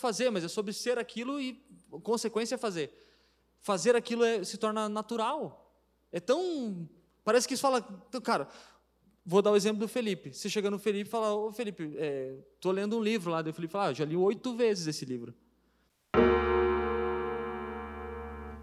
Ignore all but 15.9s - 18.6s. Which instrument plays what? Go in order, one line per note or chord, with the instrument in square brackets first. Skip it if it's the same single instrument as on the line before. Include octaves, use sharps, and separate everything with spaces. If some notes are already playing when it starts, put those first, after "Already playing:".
[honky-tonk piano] D2 A#3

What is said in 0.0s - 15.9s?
fazer, mas é sobre ser aquilo e consequência fazer. Fazer aquilo é, se torna natural. É tão. Parece que isso fala. Cara, Vou dar o exemplo do Felipe. Você chega no Felipe e fala, ô Felipe, estou é, lendo um livro lá. Daí o Felipe fala, ah, já li oito vezes esse livro.